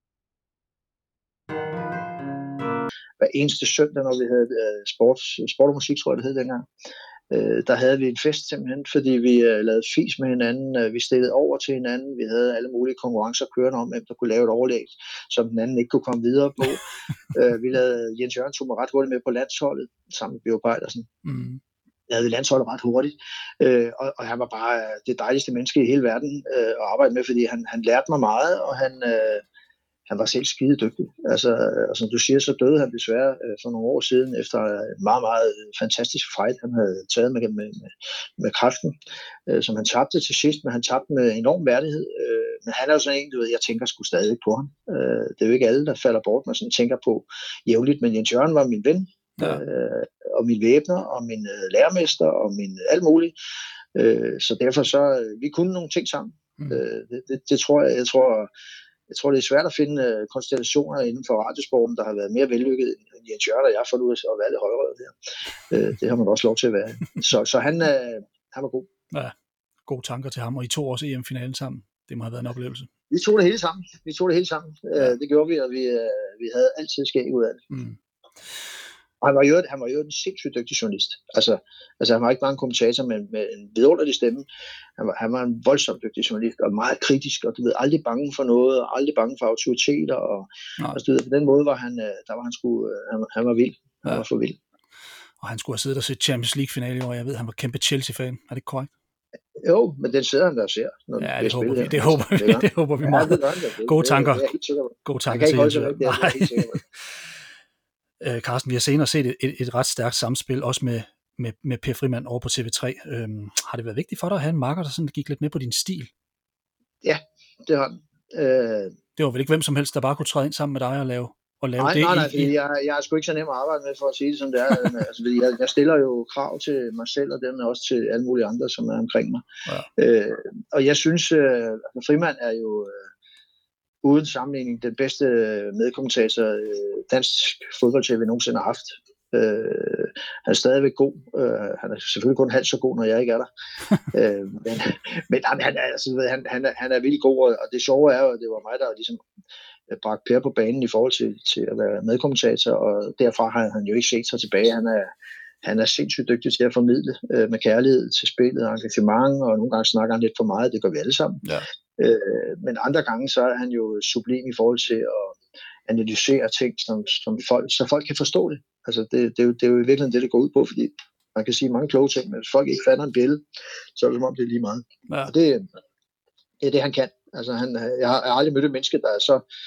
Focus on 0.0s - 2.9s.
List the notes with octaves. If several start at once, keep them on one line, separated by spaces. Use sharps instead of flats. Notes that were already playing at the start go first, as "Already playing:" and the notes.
D#3 C5 F#5
F3 B4
C5
C#3
A#3 F4 B4 E5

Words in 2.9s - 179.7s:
hver eneste søndag, når vi havde øh, sport, sport og musik, tror jeg det hed dengang, øh, der havde vi en fest simpelthen, fordi vi øh, lavede fis med hinanden, øh, vi stillede over til hinanden, vi havde alle mulige konkurrencer kørende om, hvem der kunne lave et overlæg, som den anden ikke kunne komme videre på. øh, vi lavede, Jens Jørgen tog mig ret hurtigt med på landsholdet, sammen med Bjørn Pejlersen. Mm lavede landsholdet ret hurtigt, øh, og, og han var bare det dejligste menneske i hele verden øh, at arbejde med, fordi han, han lærte mig meget, og han, øh, han var selv skide dygtig. Altså, og som du siger, så døde han desværre øh, for nogle år siden efter en meget, meget fantastisk fight, han havde taget med, med, med, øh, som han tabte til sidst, men han tabte med enorm værdighed. Øh, men han er jo sådan en, du ved, jeg tænker sgu stadig på ham. Øh, det er jo ikke alle, der falder bort, man sådan tænker på jævnligt, men Jens Jørgen var min ven, ja. øh, og min væbner, og min øh, lærermester, og min øh, alt muligt. Øh, så derfor så, øh, vi kunne nogle ting sammen. Mm. Øh, det, det, det tror jeg, jeg tror, jeg tror, det er svært at finde uh, konstellationer inden for radiosporten, der har været mere vellykket end Jens Jørgen og jeg får ud at være lidt højere der. Uh, det har man også lov til at være. Så, så han, uh, han var god. Ja, gode tanker til ham, og I to også EM-finalen sammen. Det må have været en oplevelse. Vi tog det hele sammen. Vi tog det hele sammen. Uh, det gjorde vi, og vi, uh, vi havde altid skæg ud af det. Mm. Og han var jo, han var jo en sindssygt dygtig journalist. Altså, altså han var ikke bare en kommentator med, med en vidunderlig stemme. Han var, han var en voldsomt dygtig journalist, og meget kritisk, og du ved, aldrig bange for noget, og aldrig bange for autoriteter. Og, og du ved, på den måde var han, øh, der var han, sgu, øh, han, han var vild. Han ja. var for vild. Og han skulle have siddet og set Champions League-finale i år. Jeg ved, han var kæmpe Chelsea-fan. Er det korrekt? Jo, men den sidder han der og ser. Når ja, det håber, vi, det, håber vi, det håber vi meget. Ja, det det. Gode tanker. Gode tanker til Jens Jørgen. Øh, Carsten, vi har senere set et, et, et ret stærkt samspil, også med, med, med Per Frimand over på TV3. Øhm, har det været vigtigt for dig at have en marker, der sådan gik lidt med på din stil? Ja, det har den. Øh... Det var vel ikke hvem som helst, der bare kunne træde ind sammen med dig og lave, og lave nej, det? Nej, nej, i, jeg, jeg er sgu ikke så nem at arbejde med, for at sige det som det er. altså, jeg, jeg stiller jo krav til mig selv, og dermed også til alle mulige andre, som er omkring mig. Ja. Øh, og jeg synes, øh, altså, Frimand er jo... Øh, uden sammenligning den bedste medkommentator øh, dansk fodbold-tv nogensinde har haft. Øh, han er stadigvæk god. Øh, han er selvfølgelig kun halvt så god, når jeg ikke er der. øh, men men jamen, han, er, altså, han, han, er, han er vildt god, og det sjove er jo, at det var mig, der ligesom øh, bragte Per på banen i forhold til, til at være medkommentator, og derfra har han jo ikke set sig tilbage. Han er, han er sindssygt dygtig til at formidle øh, med kærlighed til spillet og engagement, og nogle gange snakker han lidt for meget, det gør vi alle sammen. Ja. Øh, men andre gange, så er han jo sublim i forhold til at analysere ting, som, som folk, så folk kan forstå det. Altså, det, det, er jo, det er jo i virkeligheden det, det går ud på, fordi man kan sige mange kloge ting, men hvis folk ikke fatter en billede, så er det som om, det er lige meget. Ja. Og det, det er det, han kan. Altså, han, jeg, har, jeg har aldrig mødt et menneske, der er så